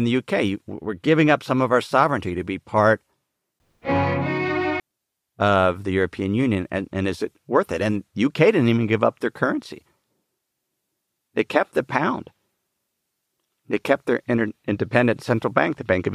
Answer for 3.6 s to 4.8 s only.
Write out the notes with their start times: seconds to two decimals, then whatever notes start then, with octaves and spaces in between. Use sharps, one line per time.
3.85 F#2 C#3 F3 B3 C#4 F4
4.21 D#4 F#4